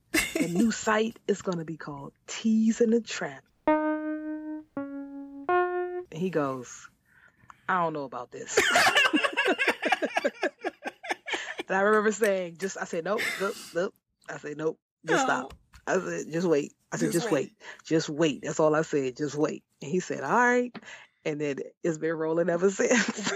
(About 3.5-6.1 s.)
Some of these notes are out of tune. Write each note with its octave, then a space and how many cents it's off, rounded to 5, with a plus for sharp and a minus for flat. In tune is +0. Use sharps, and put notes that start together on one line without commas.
D#4 -20
C#4 +10
F4 +40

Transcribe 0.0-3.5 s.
The new site is gonna be called Tees in the Trap.